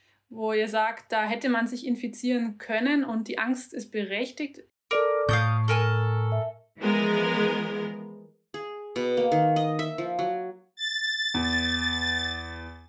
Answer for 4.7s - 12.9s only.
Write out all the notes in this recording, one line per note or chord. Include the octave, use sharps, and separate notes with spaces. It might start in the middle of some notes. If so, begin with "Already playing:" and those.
A4 A#4 D5 D6
A2 F5 C#6 D#6 G6
A4 A#4 G#5
E5
E3 F3 G#3 B3 A#4
G#4
B2
A#3
D#3
D#5
E5
F3
F#3
A6
E2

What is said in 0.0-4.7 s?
wo ihr sagt, da hätte man sich infizieren können und die Angst ist berechtigt?